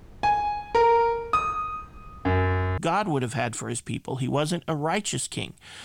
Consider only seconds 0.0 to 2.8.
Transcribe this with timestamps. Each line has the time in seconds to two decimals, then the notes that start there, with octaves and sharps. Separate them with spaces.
0.23 G#5
0.75 A#4
1.33 D#6
2.25 F#2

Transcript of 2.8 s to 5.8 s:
God would have had for his people. He wasn't a righteous king.